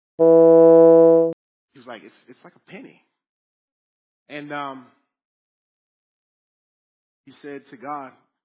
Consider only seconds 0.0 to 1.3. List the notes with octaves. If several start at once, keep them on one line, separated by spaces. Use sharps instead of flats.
E3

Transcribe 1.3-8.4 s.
he was like, it's, it's like a penny. And, um, he said to God,